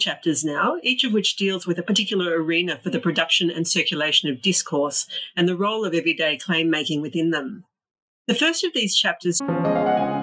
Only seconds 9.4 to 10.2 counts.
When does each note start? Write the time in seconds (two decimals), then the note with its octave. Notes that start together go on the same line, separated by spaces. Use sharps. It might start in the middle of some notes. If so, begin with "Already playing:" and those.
Already playing: C#4
9.48 F3
9.64 G#3 D#5
9.75 F5
9.81 G#3
9.86 F#5
9.97 C#3 G#5